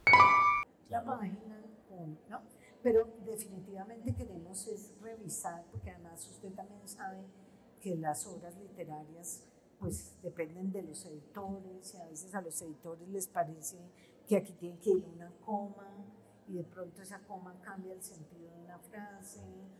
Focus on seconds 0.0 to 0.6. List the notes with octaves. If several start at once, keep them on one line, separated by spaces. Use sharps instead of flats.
C#7
B5
D6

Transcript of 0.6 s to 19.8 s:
la página con, ¿no? Pero definitivamente queremos es revisar, porque además usted también sabe que las obras literarias pues dependen de los editores y a veces a los editores les parece que aquí tiene que ir una coma y de pronto esa coma cambia el sentido de una frase